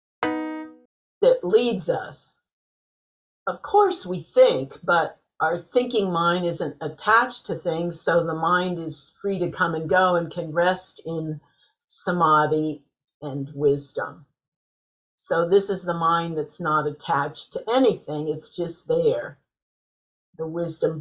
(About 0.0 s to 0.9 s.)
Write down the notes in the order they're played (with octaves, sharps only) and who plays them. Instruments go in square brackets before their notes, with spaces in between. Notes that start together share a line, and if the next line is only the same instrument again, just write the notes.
[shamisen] B3 [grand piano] D#4